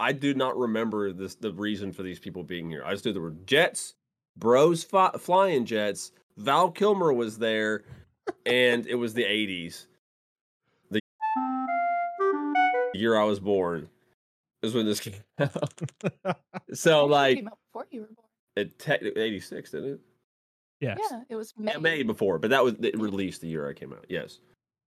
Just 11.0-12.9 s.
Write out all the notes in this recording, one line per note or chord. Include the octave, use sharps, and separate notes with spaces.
A5
C4
F5
G4
D4
F#5
B4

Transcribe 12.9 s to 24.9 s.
year I was born. Is when this came out. so It like, came out before you were born. it technically '86, didn't it? yes. Yeah, it was May. Yeah, May before, but that was it released the year I came out. Yes.